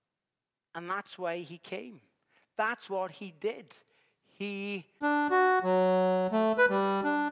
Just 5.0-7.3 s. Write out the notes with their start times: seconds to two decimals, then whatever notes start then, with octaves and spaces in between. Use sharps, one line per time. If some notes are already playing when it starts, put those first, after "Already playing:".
5.02 D4
5.31 F#4
5.64 F#3
6.32 A3
6.58 B4
6.70 G3
7.04 D4